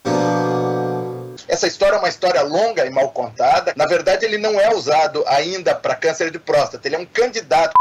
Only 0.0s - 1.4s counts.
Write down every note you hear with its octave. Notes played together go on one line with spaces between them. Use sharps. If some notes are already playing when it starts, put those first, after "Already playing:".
B2 D3 F3 A#3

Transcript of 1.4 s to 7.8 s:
Essa história é uma história longa e mal contada. Na verdade, ele não é usado ainda para câncer de próstata. Ele é um candidato.